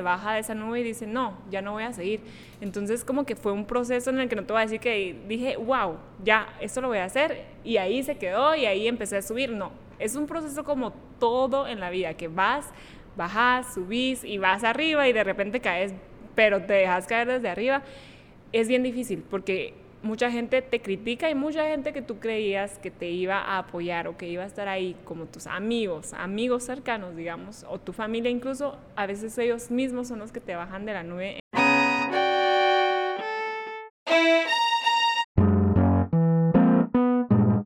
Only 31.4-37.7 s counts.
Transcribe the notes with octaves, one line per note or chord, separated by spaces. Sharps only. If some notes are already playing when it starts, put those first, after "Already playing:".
C#3 B3 A#5 D#6
F#4 D5 G5
A4
E4
A#5
A#5
F#2 G#3
F#2 A#3 C#4
E3
F3 G#3 A#3 C4
B3
G2 A#2 G#3